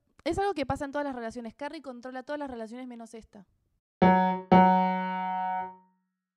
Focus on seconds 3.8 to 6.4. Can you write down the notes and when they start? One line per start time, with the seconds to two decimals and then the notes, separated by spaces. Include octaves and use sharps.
4.02 F#3
4.52 F#3